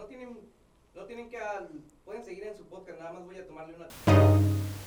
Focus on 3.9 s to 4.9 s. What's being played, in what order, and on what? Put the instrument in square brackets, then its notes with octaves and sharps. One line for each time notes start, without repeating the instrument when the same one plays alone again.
[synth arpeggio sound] G2 C#3 D#4 D#5